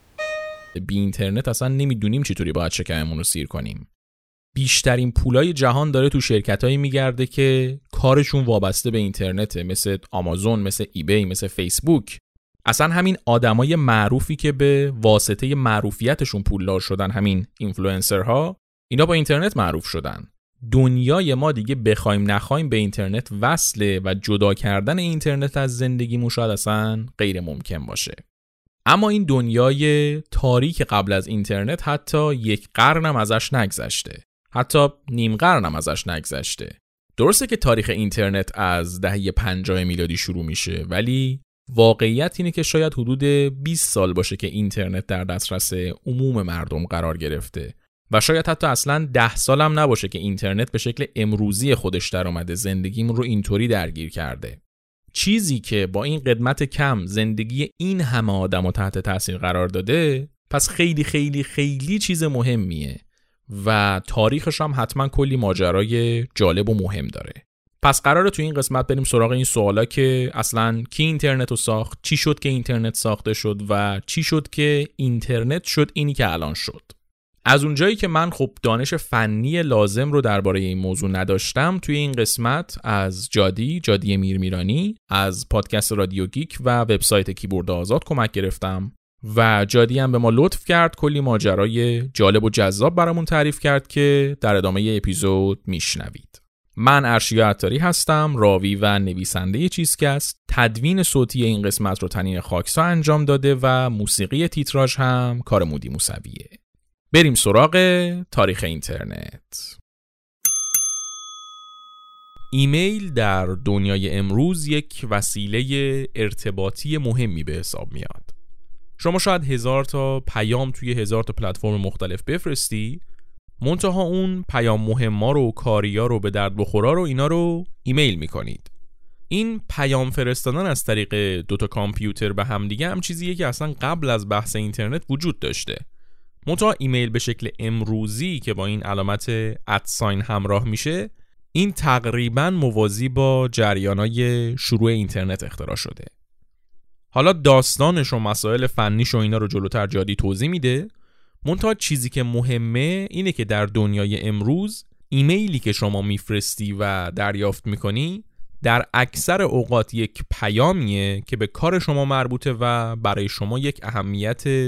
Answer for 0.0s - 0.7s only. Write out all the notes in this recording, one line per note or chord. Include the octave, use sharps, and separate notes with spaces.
D#5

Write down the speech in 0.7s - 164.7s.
بی اینترنت اصلا نمی‌دونیم چطوری باید شکممون رو سیر کنیم. بیشترین پولای جهان داره تو شرکتهایی میگرده که کارشون وابسته به اینترنته مثل آمازون مثل eBay مثل فیسبوک. اصلا همین آدمای معروفی که به واسطه معروفیتشون پولدار شدن همین اینفلوئنسرها اینا با اینترنت معروف شدن. دنیای ما دیگه بخوایم نخوایم به اینترنت وصله و جدا کردن اینترنت از زندگی شاید اصلا غیر ممکن باشه. اما این دنیای تاریک قبل از اینترنت حتی یک قرنم ازش نگذشته. حتی نیم قرنم ازش نگذشته. درسته که تاریخ اینترنت از دهه 50 میلادی شروع میشه ولی واقعیت اینه که شاید حدود 20 سال باشه که اینترنت در دسترس عموم مردم قرار گرفته. و شاید حتی اصلا ده سالم نباشه که اینترنت به شکل امروزی خودش در اومده زندگیمون رو اینطوری درگیر کرده. چیزی که با این قدمت کم زندگی این همه آدم و تحت تاثیر قرار داده پس خیلی خیلی خیلی چیز مهمیه و تاریخش هم حتما کلی ماجرای جالب و مهم داره. پس قراره تو این قسمت بریم سراغ این سوالا که اصلا کی اینترنت رو ساخت چی شد که اینترنت ساخته شد و چی شد که اینترنت شد اینی که الان شد. از اونجایی که من خب دانش فنی لازم رو درباره این موضوع نداشتم توی این قسمت از جادی جادی میرمیرانی از پادکست رادیو گیک و وبسایت کیبورد آزاد کمک گرفتم و جادی هم به ما لطف کرد کلی ماجرای جالب و جذاب برامون تعریف کرد که در ادامه اپیزود میشنوید. من ارشیا عطاری هستم راوی و نویسنده چیزکست. تدوین صوتی این قسمت رو تنین خاکسا انجام داده و موسیقی تیتراژ هم کار مودی موسویه. بریم سراغ تاریخ اینترنت. ایمیل در دنیای امروز یک وسیله ارتباطی مهمی به حساب میاد. شما شاید هزار تا پیام توی هزار تا پلتفرم مختلف بفرستی منتها اون پیام مهما رو کاریا رو به درد بخورا رو اینا رو ایمیل می‌کنید. این پیام فرستادن از طریق دوتا کامپیوتر به همدیگه هم چیزیه که اصلا قبل از بحث اینترنت وجود داشته. منتها ایمیل به شکل امروزی که با این علامت ادساین همراه میشه این تقریبا موازی با جریانای شروع اینترنت اختراع شده. حالا داستانش و مسائل فنیش و اینا رو جلوتر جادی توضیح میده. منتها چیزی که مهمه اینه که در دنیای امروز ایمیلی که شما میفرستی و دریافت می‌کنی در اکثر اوقات یک پیامیه که به کار شما مربوطه و برای شما یک اهمیت